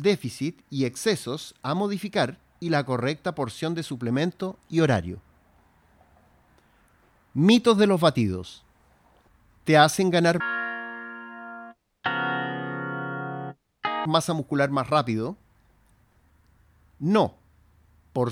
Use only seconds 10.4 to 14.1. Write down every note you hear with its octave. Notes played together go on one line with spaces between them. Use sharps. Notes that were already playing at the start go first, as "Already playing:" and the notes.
Already playing: A#3 F4 A#4 C#5
C#3 F3 B3 F#4 A#4
A#3 D#4 G#4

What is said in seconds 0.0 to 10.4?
déficits y excesos a modificar y la correcta porción de suplemento y horario. Mitos de los batidos. ¿Te hacen ganar